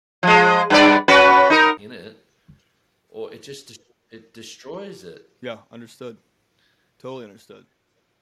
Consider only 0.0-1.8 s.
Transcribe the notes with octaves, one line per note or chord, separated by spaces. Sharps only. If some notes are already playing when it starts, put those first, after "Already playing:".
F3 G#3
G2 B4 D5
C#4 F#4 B4
D#4 A#4